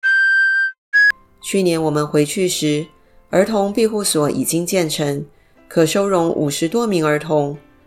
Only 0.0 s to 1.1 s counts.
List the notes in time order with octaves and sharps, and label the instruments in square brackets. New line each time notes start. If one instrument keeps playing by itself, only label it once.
[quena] G6
G#6